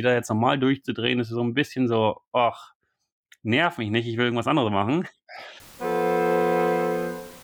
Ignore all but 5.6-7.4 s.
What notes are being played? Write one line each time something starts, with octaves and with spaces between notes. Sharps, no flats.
F3 B3 A4 C5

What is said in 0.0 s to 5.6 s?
da jetzt nochmal durchzudrehen, ist so ein bisschen so, ach, nerv mich nicht, ich will irgendwas anderes machen.